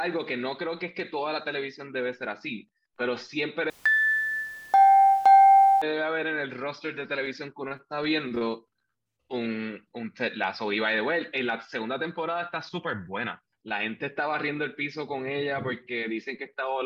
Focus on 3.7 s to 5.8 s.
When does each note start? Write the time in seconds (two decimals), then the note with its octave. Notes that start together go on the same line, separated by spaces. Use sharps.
3.86 A6
4.74 G5
5.25 G5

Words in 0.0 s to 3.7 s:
algo que no creo que es que toda la televisión debe ser así, pero siempre